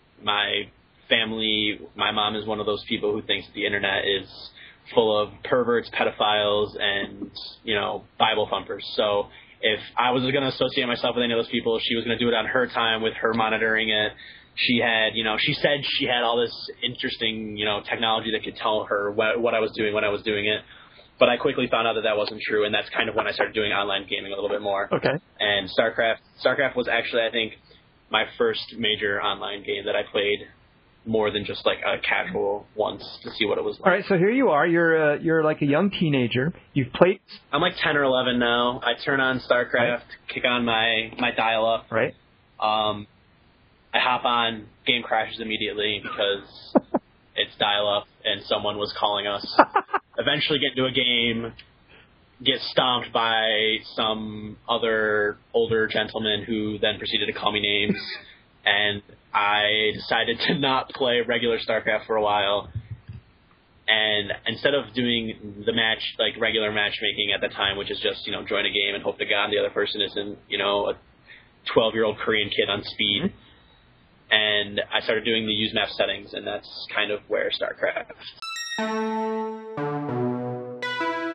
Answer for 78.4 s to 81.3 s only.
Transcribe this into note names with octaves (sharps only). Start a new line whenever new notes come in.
E6
A#6
A3
D3
B2
B4
E4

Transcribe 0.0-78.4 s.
My family, my mom is one of those people who thinks the internet is full of perverts, pedophiles, and you know Bible thumpers. So if I was going to associate myself with any of those people, she was going to do it on her time with her monitoring it. She had, you know, she said she had all this interesting, you know, technology that could tell her what, what I was doing when I was doing it. But I quickly found out that that wasn't true, and that's kind of when I started doing online gaming a little bit more. Okay. And StarCraft, StarCraft was actually, I think, my first major online game that I played more than just like a casual once to see what it was like. All right, so here you are. You're uh, you're like a young teenager. You've played. I'm like 10 or 11 now. I turn on StarCraft, right. kick on my my dial up. Right. Um, I hop on, game crashes immediately because it's dial up and someone was calling us. Eventually, get into a game, get stomped by some other older gentleman who then proceeded to call me names, and I decided to not play regular StarCraft for a while. And instead of doing the match, like regular matchmaking at the time, which is just, you know, join a game and hope to God the other person isn't, you know, a 12 year old Korean kid on speed. Mm-hmm. And I started doing the use map settings, and that's kind of where StarCraft